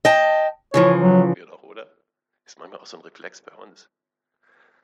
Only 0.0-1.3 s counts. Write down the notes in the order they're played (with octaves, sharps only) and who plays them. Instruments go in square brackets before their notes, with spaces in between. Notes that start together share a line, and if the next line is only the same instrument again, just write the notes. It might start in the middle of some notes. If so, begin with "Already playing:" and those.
[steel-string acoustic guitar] D#5 G5 A5
[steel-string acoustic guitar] C#3 E3 F3 [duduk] C#5
[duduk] F#3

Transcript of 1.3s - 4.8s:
wir doch, oder? Ist manchmal auch so ein Reflex bei uns.